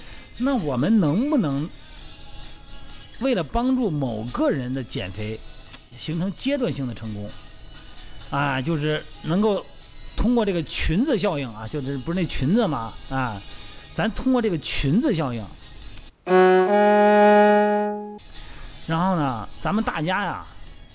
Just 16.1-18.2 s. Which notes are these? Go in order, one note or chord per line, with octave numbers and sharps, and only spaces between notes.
F#3
G#3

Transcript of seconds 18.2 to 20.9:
然后呢，咱们大家呀，